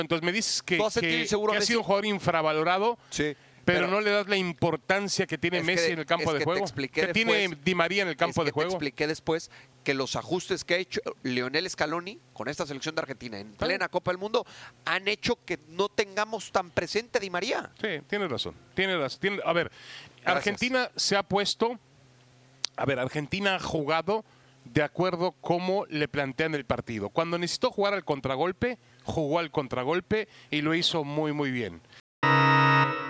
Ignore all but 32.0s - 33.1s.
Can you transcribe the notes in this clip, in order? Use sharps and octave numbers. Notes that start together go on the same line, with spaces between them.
C#3 D#4 A#4 B4 A#5 E6